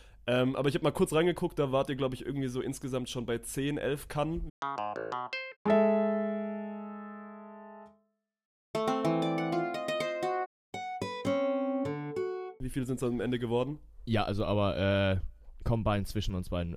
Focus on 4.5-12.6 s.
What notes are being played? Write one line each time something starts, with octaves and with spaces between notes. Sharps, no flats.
C#3
G#2
A1
B2
C5
G#3 A4 E5
A3
C4
E3
D5
F#5
F4
D#5
D#5
C5
F#4
F#5
B4
C4 C#4
D3
F#4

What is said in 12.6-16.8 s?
Wie viele sind es am Ende geworden? Ja, also aber äh Combine zwischen uns beiden.